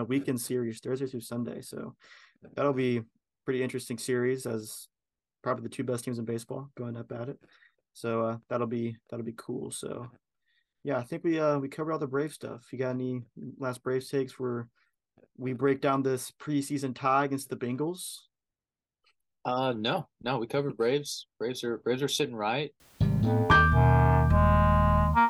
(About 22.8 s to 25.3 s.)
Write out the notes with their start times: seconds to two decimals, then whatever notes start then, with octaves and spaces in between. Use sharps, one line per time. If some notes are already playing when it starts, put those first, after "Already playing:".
23.00 G#1 C3 G3
23.22 F2 A2 A3 B3
23.50 D#2 D#3 D6 G6
23.72 F#2 B2
24.30 D#1 G#3
25.15 A#3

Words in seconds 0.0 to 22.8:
weekend series, Thursday through Sunday. So that'll be pretty interesting series as probably the two best teams in baseball going up at it. So uh, that'll be that'll be cool. So yeah, I think we uh we covered all the Brave stuff. You got any last Braves takes where we break down this preseason tie against the Bengals? Uh, no, no, we covered Braves. Braves are Braves are sitting right.